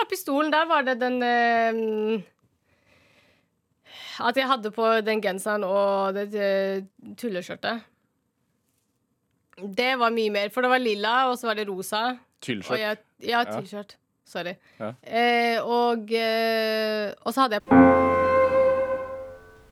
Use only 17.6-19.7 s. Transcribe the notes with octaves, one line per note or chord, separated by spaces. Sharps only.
F2 C5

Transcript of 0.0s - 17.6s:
var pistolen. Der var det den eh, At jeg hadde på den genseren og det eh, tulleskjørtet. Det var mye mer, for det var lilla, og så var det rosa. Tyllskjørt. ja, T-skjørt. Sorry. Eh, og, eh, og så hadde